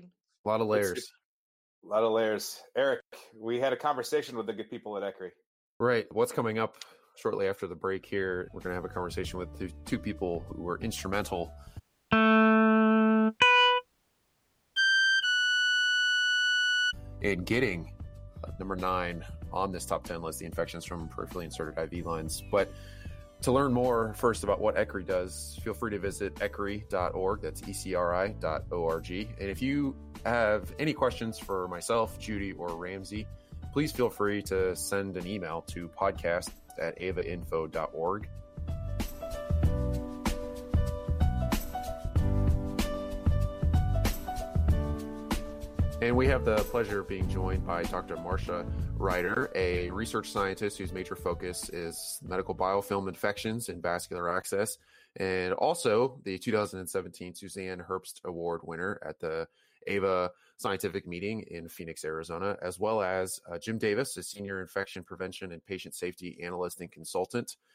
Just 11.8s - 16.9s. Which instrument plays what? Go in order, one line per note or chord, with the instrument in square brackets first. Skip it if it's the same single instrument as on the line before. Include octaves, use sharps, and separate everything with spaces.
[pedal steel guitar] A3
B4
[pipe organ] G6
F#6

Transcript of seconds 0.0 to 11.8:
It, a lot of layers. A lot of layers. Eric, we had a conversation with the good people at ECRI. Right. What's coming up shortly after the break here? We're going to have a conversation with two people who were instrumental